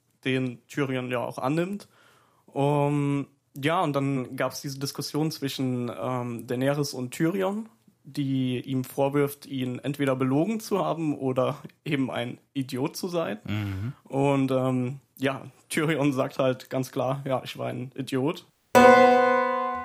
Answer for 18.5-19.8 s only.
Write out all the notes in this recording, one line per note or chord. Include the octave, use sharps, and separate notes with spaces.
B3 C5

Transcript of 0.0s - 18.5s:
den Tyrion ja auch annimmt. Um, ja, und dann gab es diese Diskussion zwischen ähm, Daenerys und Tyrion, die ihm vorwirft, ihn entweder belogen zu haben oder eben ein Idiot zu sein. Und ähm, ja, Tyrion sagt halt ganz klar, ja, ich war ein Idiot.